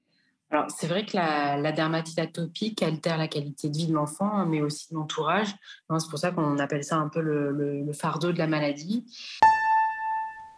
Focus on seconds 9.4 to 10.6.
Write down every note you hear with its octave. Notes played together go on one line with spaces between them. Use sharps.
A5